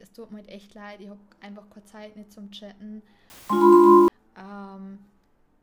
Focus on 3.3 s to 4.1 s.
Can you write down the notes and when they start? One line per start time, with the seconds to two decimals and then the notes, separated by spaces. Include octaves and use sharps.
3.49 G#3 D4 F4 C6
3.61 B5
3.73 C6
3.84 B5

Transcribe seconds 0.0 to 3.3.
es tut mir halt echt leid, ich habe einfach keine Zeit nicht zum Chatten.